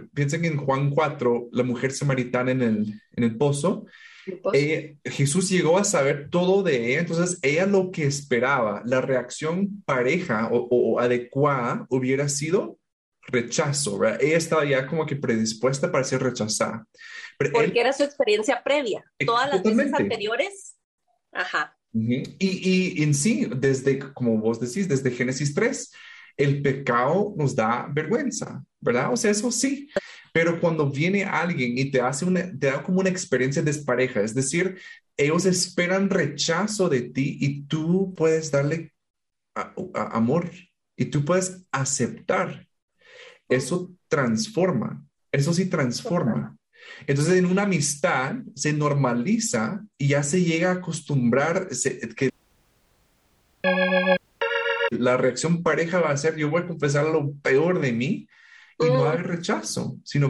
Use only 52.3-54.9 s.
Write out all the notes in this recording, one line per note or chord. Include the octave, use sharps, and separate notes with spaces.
F#3 C#5 G#5
A#4 C#5 A#5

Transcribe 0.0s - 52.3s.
piensen en Juan 4, la mujer samaritana en el, en el pozo. Jesús llegó a saber todo de ella, entonces ella lo que esperaba, la reacción pareja o, adecuada hubiera sido rechazo, ¿verdad? Ella estaba ya como que predispuesta para ser rechazada. Porque era su experiencia previa. Todas las veces anteriores, ajá. y, y, en sí, desde, como vos decís, desde Génesis 3, el pecado nos da vergüenza, ¿verdad? O sea, eso sí. Pero cuando viene alguien y te hace una, te da como una experiencia despareja, es decir, ellos esperan rechazo de ti y tú puedes darle amor y tú puedes aceptar. Eso transforma, eso sí transforma. Entonces, en una amistad se normaliza y ya se llega a acostumbrar que